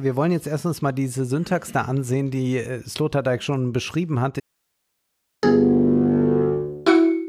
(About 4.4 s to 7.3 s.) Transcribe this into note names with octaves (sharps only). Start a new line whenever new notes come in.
G1 D2 G#4
E4 F#4 C#7